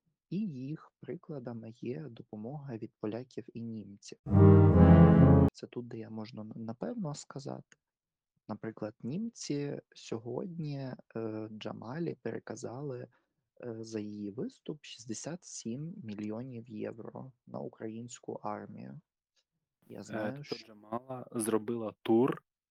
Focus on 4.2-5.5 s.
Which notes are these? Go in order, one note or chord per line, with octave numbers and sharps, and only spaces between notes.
G2 D#3 G3
F2 C#3 E3 G#3 C4
F2 C#3